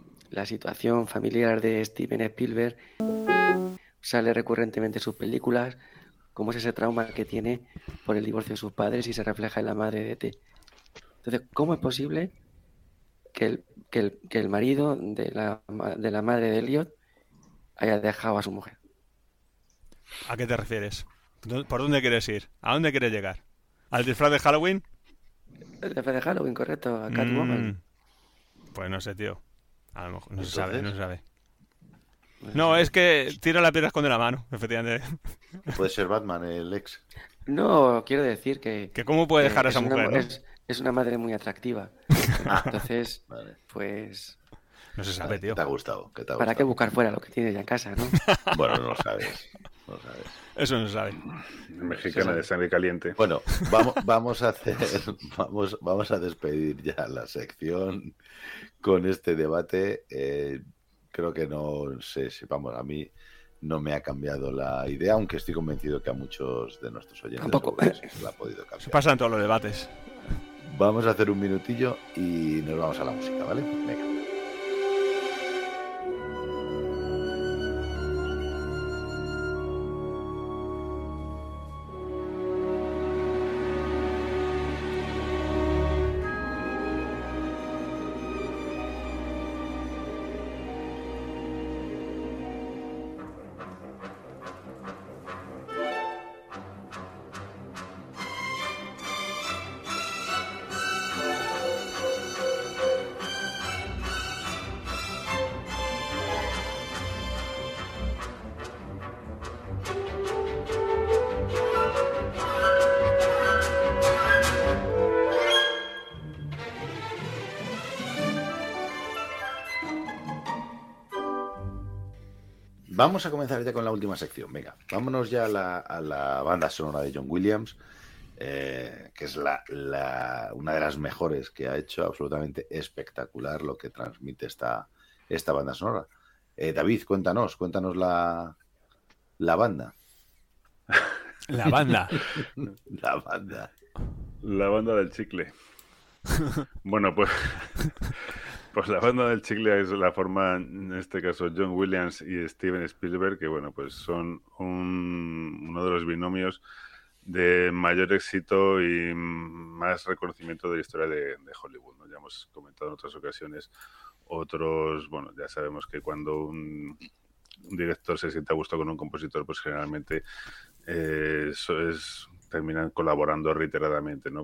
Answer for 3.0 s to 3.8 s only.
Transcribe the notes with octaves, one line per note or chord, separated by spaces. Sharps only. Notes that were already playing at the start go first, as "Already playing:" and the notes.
Already playing: A3
A4
F#3 G#4
F#3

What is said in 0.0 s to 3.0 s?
la situación familiar de Steven Spielberg